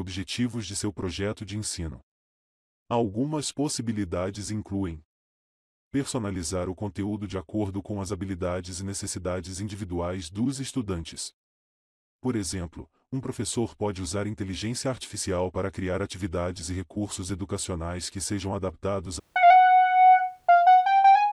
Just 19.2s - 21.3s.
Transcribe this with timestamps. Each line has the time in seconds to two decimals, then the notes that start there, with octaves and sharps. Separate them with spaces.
19.36 F#5
19.43 F5
19.50 F#5
20.48 F5
20.67 F#5
20.86 G5
21.04 G5
21.15 G#5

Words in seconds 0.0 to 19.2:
objetivos de seu projeto de ensino. Algumas possibilidades incluem personalizar o conteúdo de acordo com as habilidades e necessidades individuais dos estudantes. Por exemplo, um professor pode usar inteligência artificial para criar atividades e recursos educacionais que sejam adaptados